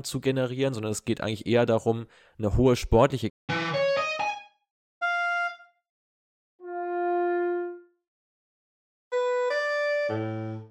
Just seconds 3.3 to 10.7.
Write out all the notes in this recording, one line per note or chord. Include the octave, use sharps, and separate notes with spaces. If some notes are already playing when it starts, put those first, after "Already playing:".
E3
C#5
D#5
G#5
F5
F4
B4
D5
A2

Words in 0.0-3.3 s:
zu generieren, sondern es geht eigentlich eher darum, eine hohe sportliche